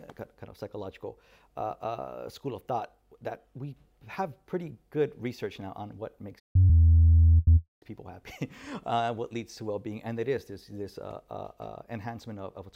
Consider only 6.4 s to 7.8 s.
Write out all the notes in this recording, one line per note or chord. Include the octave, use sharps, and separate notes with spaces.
F#2
E2
E2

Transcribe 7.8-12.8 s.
people happy, uh, what leads to well-being, and it is this, this uh, enhancement of, of, what's